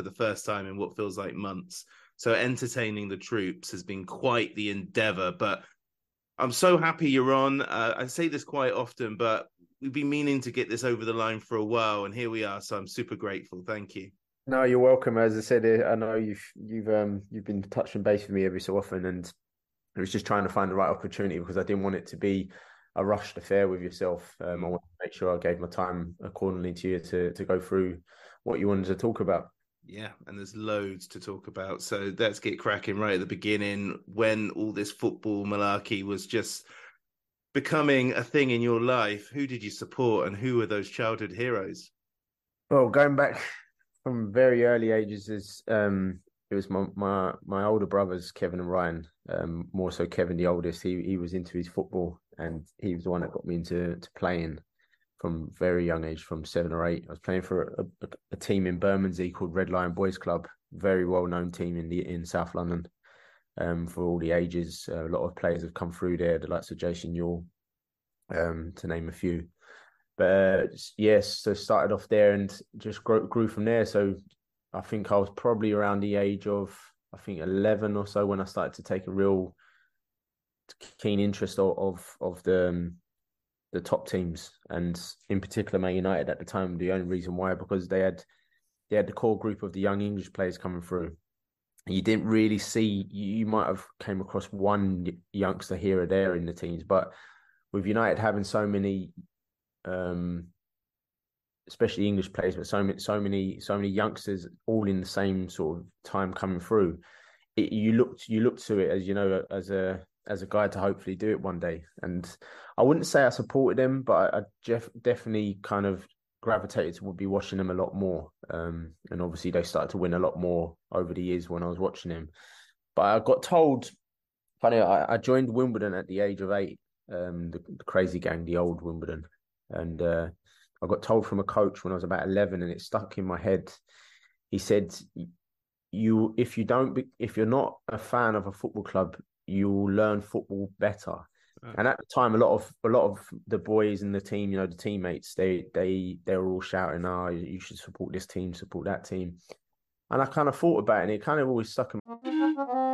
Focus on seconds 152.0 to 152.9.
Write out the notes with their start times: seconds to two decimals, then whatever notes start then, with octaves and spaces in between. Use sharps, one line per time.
152.08 A#3
152.24 C4 E4
152.30 D#4
152.40 C#4
152.57 C#4
152.67 B3
152.73 C4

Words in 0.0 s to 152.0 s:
the first time in what feels like months. So, entertaining the troops has been quite the endeavor. But I'm so happy you're on. Uh, I say this quite often, but we've been meaning to get this over the line for a while, and here we are. So, I'm super grateful. Thank you. No, you're welcome. As I said, I know you've you've um you've been touching base with me every so often, and I was just trying to find the right opportunity because I didn't want it to be a rushed affair with yourself. Um, I wanted to make sure I gave my time accordingly to you to to go through what you wanted to talk about. Yeah, and there's loads to talk about. So let's get cracking right at the beginning when all this football malarkey was just becoming a thing in your life. Who did you support and who were those childhood heroes? Well, going back from very early ages, is um it was my my my older brothers, Kevin and Ryan. Um, more so Kevin, the oldest. He he was into his football, and he was the one that got me into to playing from very young age, from seven or eight. I was playing for a, a, a team in Bermondsey called Red Lion Boys Club, very well known team in the in South London. Um, for all the ages, uh, a lot of players have come through there, the likes of Jason Euell, um, to name a few. But uh, yes, so started off there and just grew, grew from there. So I think I was probably around the age of I think eleven or so when I started to take a real keen interest of of, of the um, the top teams and in particular Man United at the time. The only reason why because they had they had the core group of the young English players coming through. You didn't really see you might have came across one youngster here or there in the teams, but with United having so many um especially English players, but so many, so many, so many youngsters all in the same sort of time coming through. It, you looked, you looked to it as you know, as a as a guide to hopefully do it one day. And I wouldn't say I supported them, but I, I Jeff definitely kind of gravitated to be watching them a lot more. Um, and obviously they started to win a lot more over the years when I was watching them. But I got told, funny, I, I joined Wimbledon at the age of eight, um, the, the crazy gang, the old Wimbledon, and. uh I got told from a coach when I was about 11 and it stuck in my head. He said, you, if you don't, be, if you're not a fan of a football club, you'll learn football better And at the time, a lot of a lot of the boys in the team, you know, the teammates, they they they were all shouting, "Oh, you should support this team, support that team." And I kind of thought about it, and it kind of always stuck in